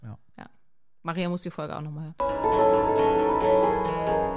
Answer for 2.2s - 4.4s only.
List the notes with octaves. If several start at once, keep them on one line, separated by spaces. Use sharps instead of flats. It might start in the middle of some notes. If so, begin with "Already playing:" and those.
Already playing: C#4 E4 B4
G#2
A4
F#3 C#4 E4
A4
G#2 B4
A4
F#3 C#4 E4 B4
G#2 A4
B4
F#3 C#4 E4 A4
F#2 G#4
E3 G#3
F#2 G#4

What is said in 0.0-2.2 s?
Ja. Ja. Maria muss die Folge auch nochmal hören.